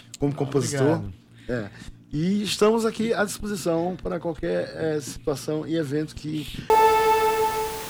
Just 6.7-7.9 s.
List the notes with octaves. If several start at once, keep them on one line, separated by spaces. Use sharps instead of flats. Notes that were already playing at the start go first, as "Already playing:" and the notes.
Already playing: A4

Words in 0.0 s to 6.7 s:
como compositor. É. E estamos aqui à disposição para qualquer eh, situação e evento que